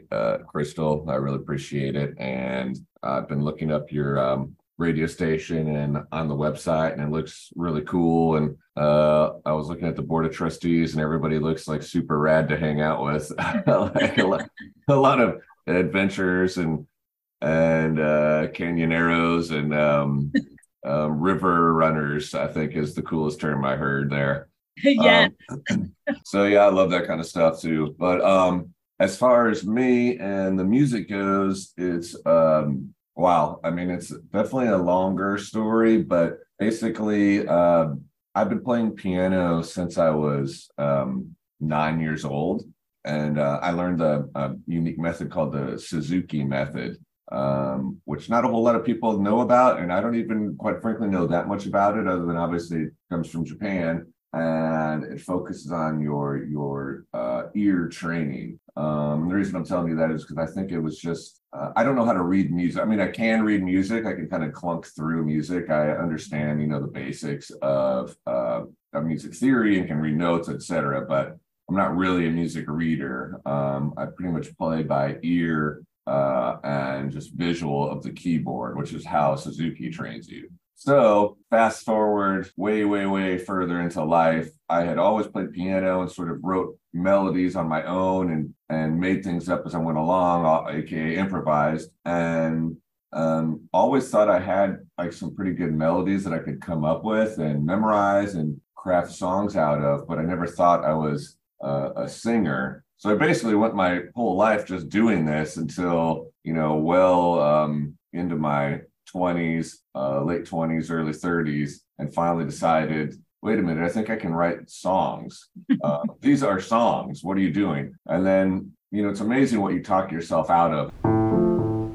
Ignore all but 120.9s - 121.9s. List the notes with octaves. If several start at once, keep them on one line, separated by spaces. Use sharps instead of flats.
A2
F3 A3
A2